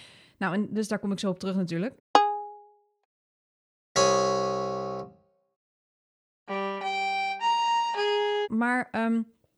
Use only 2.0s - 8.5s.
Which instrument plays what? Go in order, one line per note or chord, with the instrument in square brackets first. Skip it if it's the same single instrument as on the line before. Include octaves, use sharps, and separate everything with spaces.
[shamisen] G#4
[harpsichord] C2 C#5 G#5 B5 D#6
[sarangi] G3
G5
A#5
G#4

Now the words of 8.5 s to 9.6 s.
Maar um,